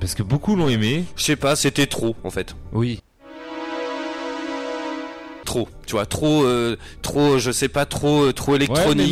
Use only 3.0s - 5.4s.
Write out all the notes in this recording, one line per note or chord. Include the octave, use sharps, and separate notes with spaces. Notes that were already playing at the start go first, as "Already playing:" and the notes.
C#4 D#4 E4 B4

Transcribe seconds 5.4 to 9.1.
trop. Tu vois, trop, euh, trop, je sais pas, trop, euh, trop Ouais, mais électronique.